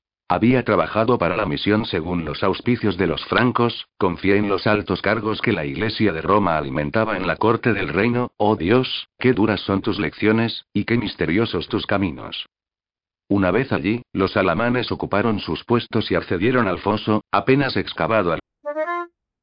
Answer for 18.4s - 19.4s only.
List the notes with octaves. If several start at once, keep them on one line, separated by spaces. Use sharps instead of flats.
D4
D#4
F4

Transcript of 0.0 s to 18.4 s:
Había trabajado para la misión según los auspicios de los francos, confié en los altos cargos que la Iglesia de Roma alimentaba en la corte del reino, oh Dios, qué duras son tus lecciones, y qué misteriosos tus caminos. Una vez allí, los alamanes ocuparon sus puestos y accedieron al foso, apenas excavado al